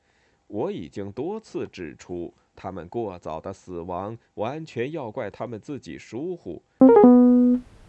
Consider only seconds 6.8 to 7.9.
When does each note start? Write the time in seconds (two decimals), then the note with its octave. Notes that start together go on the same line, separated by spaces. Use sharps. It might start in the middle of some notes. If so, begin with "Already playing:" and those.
6.81 C4
6.89 A#4
6.96 G#4
7.04 B3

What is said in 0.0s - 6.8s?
我已经多次指出，他们过早的死亡完全要怪他们自己疏忽。